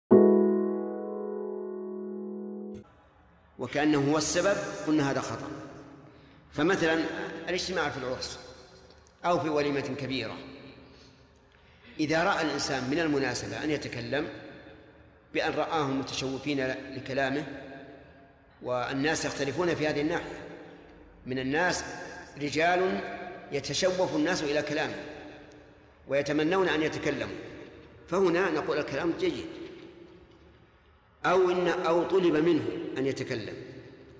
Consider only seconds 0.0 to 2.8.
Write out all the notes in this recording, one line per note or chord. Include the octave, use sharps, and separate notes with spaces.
G#3 E4 F#4 A4 B4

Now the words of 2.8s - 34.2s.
وكأنه هو السبب قلنا هذا خطأ. فمثلا الاجتماع في العرس أو في وليمة كبيرة. إذا رأى الإنسان من المناسبة أن يتكلم بأن رآهم متشوفين لكلامه والناس يختلفون في هذه الناحية. من الناس رجال يتشوف الناس إلى كلامه ويتمنون أن يتكلموا. فهنا نقول الكلام جيد. أو إن أو طلب منه أن يتكلم.